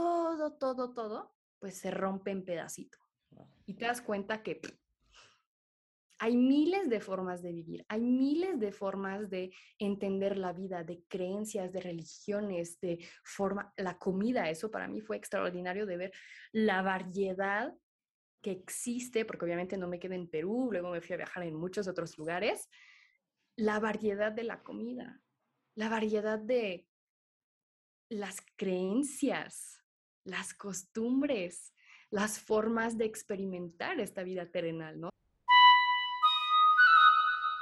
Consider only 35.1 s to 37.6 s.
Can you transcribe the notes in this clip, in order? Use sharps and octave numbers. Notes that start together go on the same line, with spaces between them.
B5
D#6
F#6
E6
D#6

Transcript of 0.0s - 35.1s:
todo, todo, todo, pues se rompe en pedacito. Y te das cuenta que hay miles de formas de vivir, hay miles de formas de entender la vida, de creencias, de religiones, de forma, la comida, eso para mí fue extraordinario de ver la variedad que existe, porque obviamente no me quedé en Perú, luego me fui a viajar en muchos otros lugares, la variedad de la comida, la variedad de las creencias, las costumbres, las formas de experimentar esta vida terrenal, ¿no?